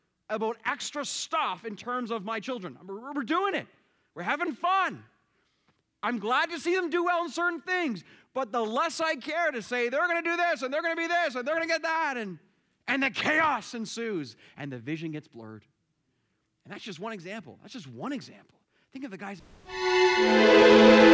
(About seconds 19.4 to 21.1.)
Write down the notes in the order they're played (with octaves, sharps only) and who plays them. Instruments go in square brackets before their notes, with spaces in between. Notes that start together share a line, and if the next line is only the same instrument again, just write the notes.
[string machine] F#4 A5 B5 C7
A3 E4 G#4 A4 B4 C5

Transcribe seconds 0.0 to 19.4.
about extra stuff in terms of my children. We're doing it, we're having fun. I'm glad to see them do well in certain things, but the less I care to say they're going to do this and they're going to be this and they're going to get that, and, and the chaos ensues and the vision gets blurred. And that's just one example. That's just one example. Think of the guys